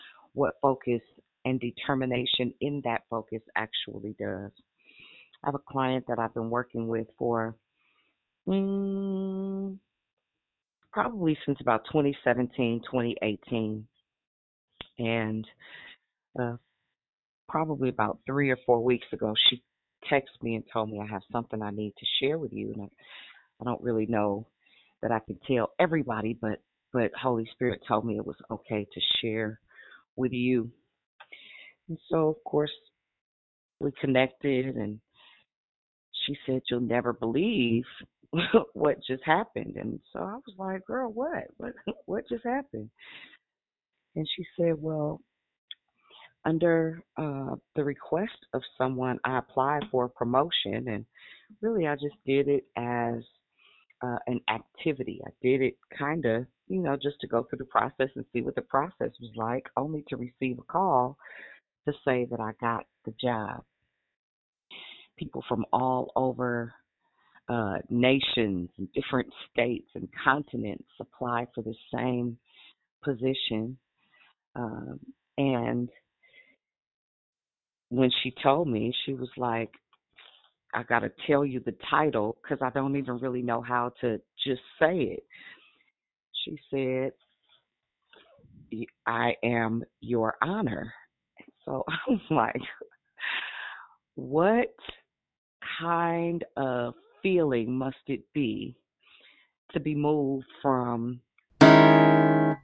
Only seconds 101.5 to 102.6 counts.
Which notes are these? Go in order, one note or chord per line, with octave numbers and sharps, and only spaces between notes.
D#3 G#3 C#4 E4